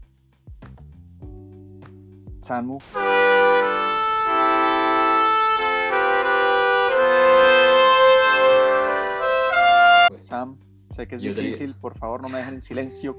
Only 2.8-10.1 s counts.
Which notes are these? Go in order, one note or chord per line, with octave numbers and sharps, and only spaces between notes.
G3 D4 F4 G4 B4
A4
C4 E4 G4
C4 F4 A4
G4 B4
G4 B4
B3 F4 A4 C5
A3 D4 G4
B4 D5
C5 E5
C4 F4 D5 F5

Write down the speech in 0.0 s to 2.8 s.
Samu,